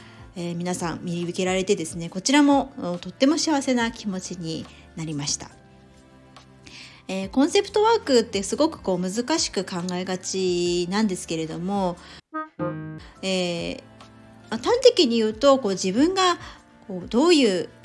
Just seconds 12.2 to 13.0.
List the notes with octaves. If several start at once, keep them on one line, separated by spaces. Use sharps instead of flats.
D#4
D#3 F3